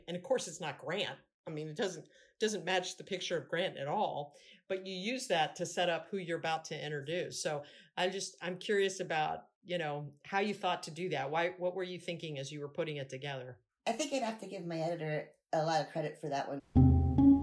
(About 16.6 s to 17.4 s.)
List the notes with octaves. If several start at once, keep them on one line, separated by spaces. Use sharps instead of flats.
E2 C3 C4
C#4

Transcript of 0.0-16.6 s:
And of course, it's not Grant. I mean, it doesn't doesn't match the picture of Grant at all. But you use that to set up who you're about to introduce. So I just I'm curious about you know how you thought to do that. Why what were you thinking as you were putting it together? I think I'd have to give my editor a lot of credit for that one